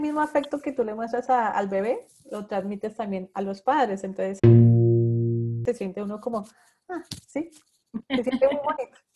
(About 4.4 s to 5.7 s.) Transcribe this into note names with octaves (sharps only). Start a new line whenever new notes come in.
A#2